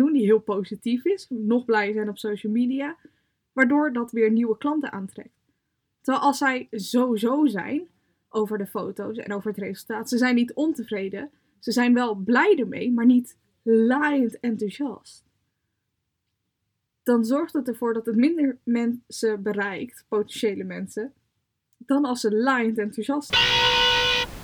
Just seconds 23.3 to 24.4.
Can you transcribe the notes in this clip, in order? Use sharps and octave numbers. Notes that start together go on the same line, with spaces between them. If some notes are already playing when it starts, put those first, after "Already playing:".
B4 A#5